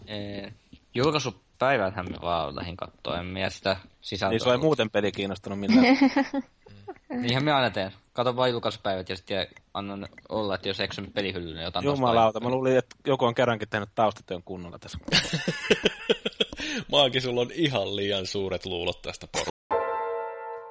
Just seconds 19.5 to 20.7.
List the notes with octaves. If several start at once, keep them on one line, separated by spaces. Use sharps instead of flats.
A#4 C5 C#5 E5 A5 C6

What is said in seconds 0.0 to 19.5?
Ei, julkaisupäivänhän me vaan lähdin katsoa, en minä sitä sisältöä. Ei sua ei muuten peli kiinnostanut millään. Niinhän me aina teen. Kato vain julkaisupäivät ja sitten annan olla, että jos eksyn pelihyllyyn, niin otan Jumalauta, mä luulin, että joku on kerrankin tehnyt taustatyön kunnolla tässä. Maankin sulla on ihan liian suuret luulot tästä porukasta.